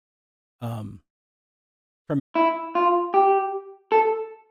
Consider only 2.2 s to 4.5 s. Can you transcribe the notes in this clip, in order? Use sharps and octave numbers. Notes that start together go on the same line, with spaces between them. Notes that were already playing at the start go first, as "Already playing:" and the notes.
E4
F4
G4
A4